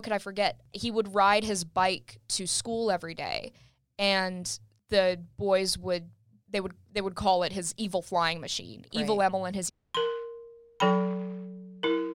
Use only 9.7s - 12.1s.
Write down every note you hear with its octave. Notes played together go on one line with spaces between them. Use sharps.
A#4 C6
F#3 A4 G5 B5
E4 A#4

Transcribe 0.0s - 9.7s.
could I forget? He would ride his bike to school every day, and the boys would they would they would call it his evil flying machine, evil Right. Emil and his